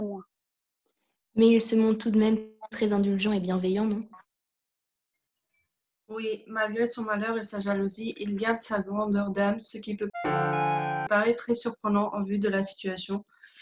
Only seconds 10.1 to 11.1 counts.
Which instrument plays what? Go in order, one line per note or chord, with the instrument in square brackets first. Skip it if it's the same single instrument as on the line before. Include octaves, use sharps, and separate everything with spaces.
[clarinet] F5
[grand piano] D3 F3 [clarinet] G5
[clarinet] G5
G#5
G5